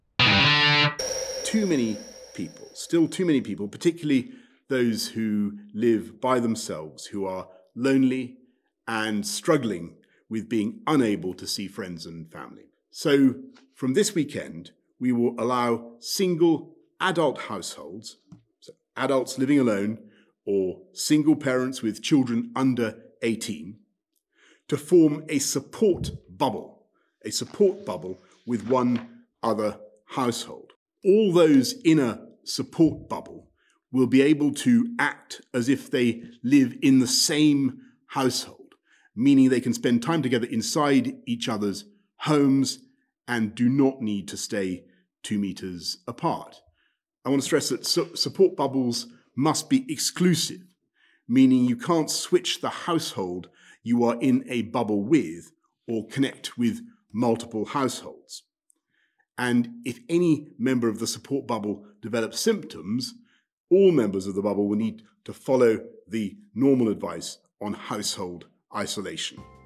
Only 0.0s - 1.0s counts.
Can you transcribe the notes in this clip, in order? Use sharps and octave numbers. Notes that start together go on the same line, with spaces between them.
B2
G#2
G2
C#3
D3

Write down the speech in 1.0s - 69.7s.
Too many still too many people, particularly those who live by themselves, who are lonely and struggling with being unable to see friends and family. So, from this weekend, we will allow single adult households, so adults living alone or single parents with children under 18, to form a support bubble, a support bubble with one other household. All those in a support bubble will be able to act as if they live in the same household, meaning they can spend time together inside each other's homes and do not need to stay two meters apart. I want to stress that su- support bubbles must be exclusive, meaning you can't switch the household you are in a bubble with or connect with multiple households. And if any member of the support bubble develops symptoms, all members of the bubble will need to follow the normal advice on household isolation.